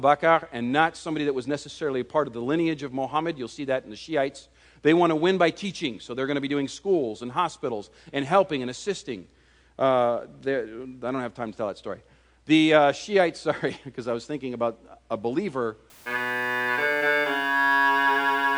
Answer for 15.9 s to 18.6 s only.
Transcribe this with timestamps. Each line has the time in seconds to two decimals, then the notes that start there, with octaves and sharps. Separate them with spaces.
16.07 B2
16.77 D3
17.02 D3
17.26 C#3